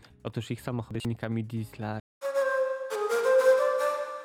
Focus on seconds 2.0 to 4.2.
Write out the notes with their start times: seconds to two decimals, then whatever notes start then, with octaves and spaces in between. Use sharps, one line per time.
2.22 C#5
2.34 C#5
2.42 C5
2.91 A4
2.95 G#4
3.09 A#4
3.24 C5
3.39 C5
3.58 D5
3.78 D5